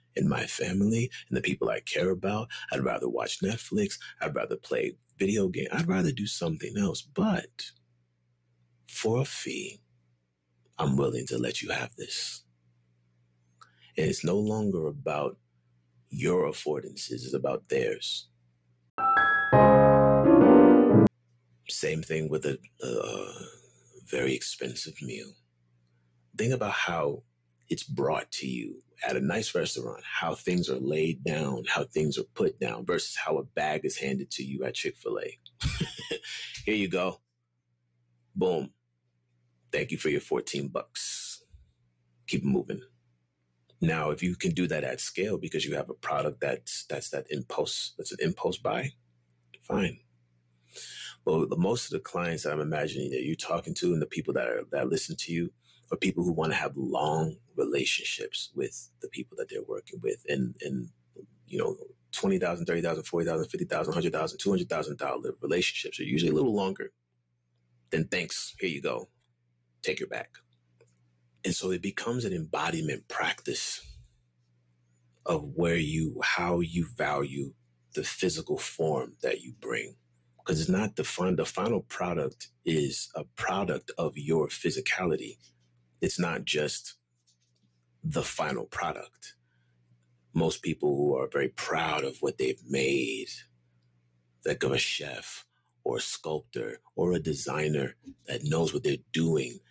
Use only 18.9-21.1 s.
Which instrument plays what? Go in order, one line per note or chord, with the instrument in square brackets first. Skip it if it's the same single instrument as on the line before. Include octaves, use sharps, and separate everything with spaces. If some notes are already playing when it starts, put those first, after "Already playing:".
[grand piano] G5 E6
G#6
C#2 C5 D#5 G#5 C6
E3 C#4 D4 F4
F#3 A#3 B3 D4 F4 G4
A2 C#3 G3 G#3